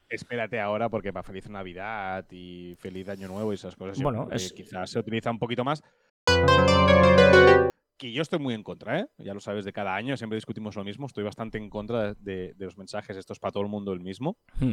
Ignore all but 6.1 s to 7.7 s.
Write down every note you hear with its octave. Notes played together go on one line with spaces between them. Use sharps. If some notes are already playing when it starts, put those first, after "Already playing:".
F2 B4
C#3 C5
F#3
D5
F2
F2 C#5
C#3 C5
F#3 B4
F2 F#4
G4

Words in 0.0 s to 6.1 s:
Espérate ahora porque para feliz Navidad y feliz Año Nuevo y esas cosas, bueno, quizás se utiliza un poquito más